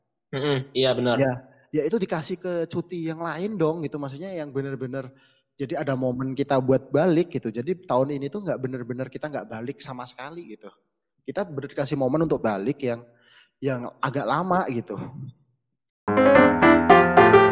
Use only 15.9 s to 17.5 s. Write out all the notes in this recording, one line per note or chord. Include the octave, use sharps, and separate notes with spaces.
G#2
C4
C#4
E2 C4 D4
E2 D4 E4
F3 F4 G4
A2 F4 G4
G4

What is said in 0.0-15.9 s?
Mm-mm, iya benar. Ya, ya itu dikasih ke cuti yang lain dong gitu maksudnya yang bener-bener jadi ada momen kita buat balik gitu. Jadi tahun ini tuh nggak bener-bener kita nggak balik sama sekali gitu. Kita dikasih momen untuk balik yang yang agak lama gitu.